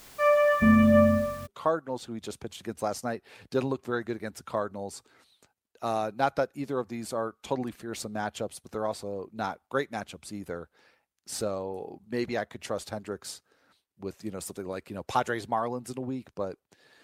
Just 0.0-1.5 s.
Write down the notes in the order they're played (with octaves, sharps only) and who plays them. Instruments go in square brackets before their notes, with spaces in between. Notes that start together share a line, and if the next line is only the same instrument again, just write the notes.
[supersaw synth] D5
[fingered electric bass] F#1 A3 B3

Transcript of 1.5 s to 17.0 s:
Cardinals, who he just pitched against last night. Didn't look very good against the Cardinals. Uh, not that either of these are totally fearsome matchups, but they're also not great matchups either. So maybe I could trust Hendricks with you know something like you know Padres Marlins in a week, but